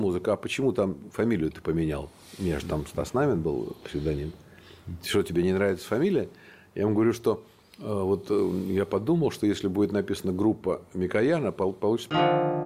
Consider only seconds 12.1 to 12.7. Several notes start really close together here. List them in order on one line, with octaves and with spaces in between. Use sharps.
D#3 F3 D3